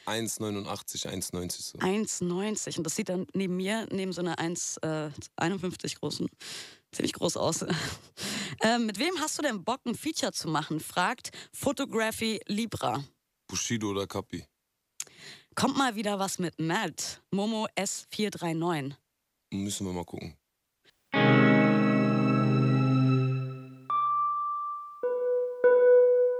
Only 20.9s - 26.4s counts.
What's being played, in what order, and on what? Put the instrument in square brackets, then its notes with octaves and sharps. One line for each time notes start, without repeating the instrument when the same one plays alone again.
[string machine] C3 E6 [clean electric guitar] D#3 G#3 C#4
[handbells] D6
B4
B4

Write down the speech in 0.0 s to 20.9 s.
1,89, 1,90 so. 1,90 und das sieht dann neben mir, neben so einer 1,51 großen, ziemlich groß aus. ähm, mit wem hast du denn Bock, ein Feature zu machen? Fragt Photography Libra. Bushido oder Kapi? Kommt mal wieder was mit Matt. Momo S439. Müssen wir mal gucken.